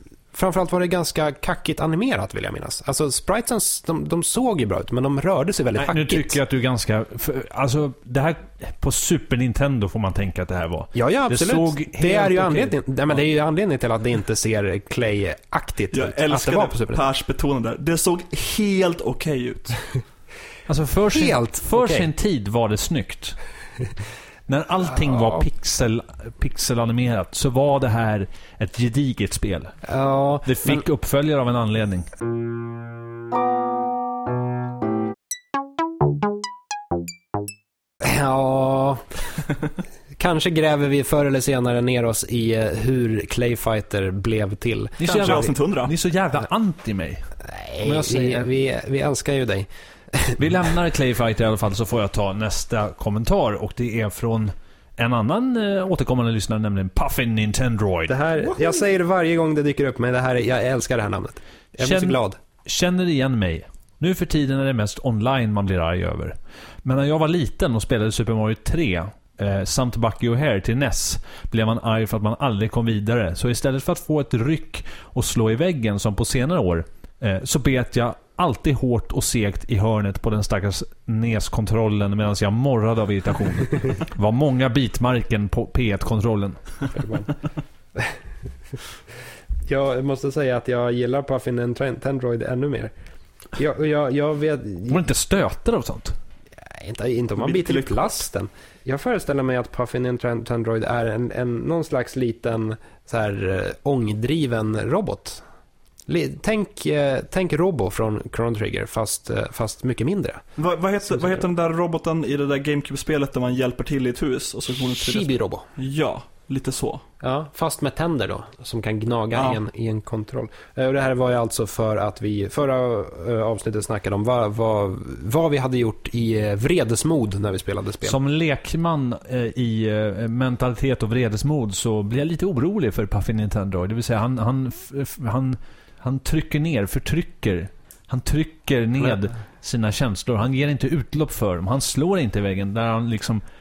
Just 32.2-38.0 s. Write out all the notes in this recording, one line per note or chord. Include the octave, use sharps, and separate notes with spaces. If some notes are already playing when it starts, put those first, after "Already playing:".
A#2
B3 A#5 D6
B2
A2 G4
B6
C#4
E4
D2
G#3
B5
G#5
F2
D7
G#2
E7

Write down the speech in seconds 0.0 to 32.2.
framförallt var det ganska kackigt animerat vill jag minnas. Alltså spritesen, de, de såg ju bra ut men de rörde sig väldigt Nej, nu hackigt. tycker jag att du är ganska... För, alltså, det här... På Super Nintendo får man tänka att det här var. Ja, ja, Det absolut. såg Det, är ju okej anledning, ut. nej, men det är ju anledningen till att det inte ser Clay-aktigt Jag ut. Att det var älskade på Super Nintendo. Pers betonande där. Det såg helt okej ut. Alltså för, sin, Helt för okej. sin tid var det snyggt. När allting var pixel, pixelanimerat så var det här ett gediget spel. Ja, Det fick uppföljare av en anledning.